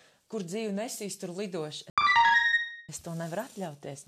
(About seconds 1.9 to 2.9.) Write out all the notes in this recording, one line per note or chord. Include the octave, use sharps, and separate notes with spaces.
D6
B6
A#5
G#6
A#6